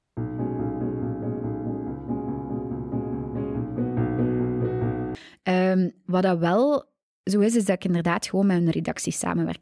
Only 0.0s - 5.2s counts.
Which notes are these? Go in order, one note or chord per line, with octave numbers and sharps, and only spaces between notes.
B1
B2 G#3 C#4
B1
B2 G#3 C#4
B1
B2 G#3 C#4
B1
B2 G#3 C#4
C#2
B2 G#3 C#4
C#2
B2 G#3 C#4
C#2
B2 G#3 C#4
C#2
B2 G#3 C#4
B1
B2 B3 F#4
B1
B2 B3 F#4
B1
B2 B3 F#4
B1